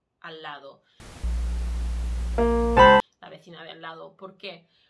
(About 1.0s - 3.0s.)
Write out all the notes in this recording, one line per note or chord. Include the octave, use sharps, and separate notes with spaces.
A#1
A#3
C#2 C5 A5 B5 E7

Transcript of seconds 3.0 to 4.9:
la vecina de al lado. ¿Por qué?